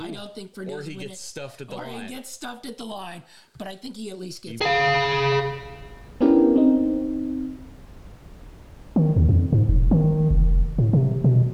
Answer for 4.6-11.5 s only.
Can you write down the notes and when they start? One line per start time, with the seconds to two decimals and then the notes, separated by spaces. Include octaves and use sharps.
4.61 G#4 F5
6.21 B3 C#4 D4 E4 G4 A#4
6.56 C4 D#4
8.96 D#3
9.16 D#2
9.29 F2
9.53 G#2
9.69 E1
9.91 D#3
10.31 F1
10.78 A2
10.93 C3
11.24 B2